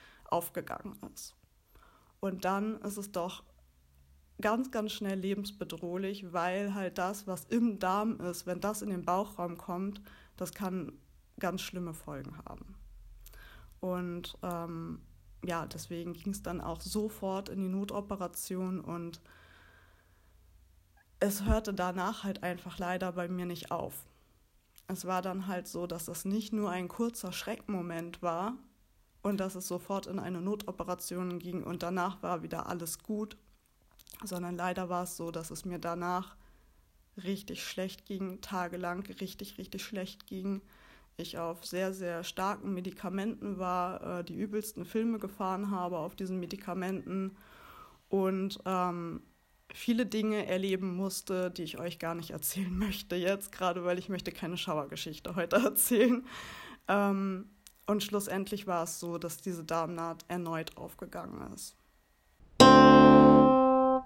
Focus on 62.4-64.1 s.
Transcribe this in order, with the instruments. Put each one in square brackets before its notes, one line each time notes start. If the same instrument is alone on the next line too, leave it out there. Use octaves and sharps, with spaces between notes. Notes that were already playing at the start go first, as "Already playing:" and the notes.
[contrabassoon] D2 [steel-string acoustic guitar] C4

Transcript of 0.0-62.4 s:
aufgegangen ist. Und dann ist es doch ganz, ganz schnell lebensbedrohlich, weil halt das, was im Darm ist, wenn das in den Bauchraum kommt, das kann ganz schlimme Folgen haben. Und ähm, ja, deswegen ging es dann auch sofort in die Notoperation und es hörte danach halt einfach leider bei mir nicht auf. Es war dann halt so, dass es nicht nur ein kurzer Schreckmoment war und dass es sofort in eine Notoperation ging und danach war wieder alles gut, sondern leider war es so, dass es mir danach richtig schlecht ging, tagelang richtig, richtig schlecht ging. Ich auf sehr, sehr starken Medikamenten war, äh, die übelsten Filme gefahren habe auf diesen Medikamenten und ähm, viele Dinge erleben musste, die ich euch gar nicht erzählen möchte jetzt, gerade weil ich möchte keine Schauergeschichte heute erzählen. Ähm, und schlussendlich war es so, dass diese Darmnaht erneut aufgegangen ist.